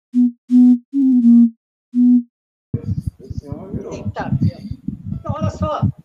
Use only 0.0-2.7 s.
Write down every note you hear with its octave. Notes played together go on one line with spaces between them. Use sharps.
B3
B3
C#4
C4
B3
A#3
B3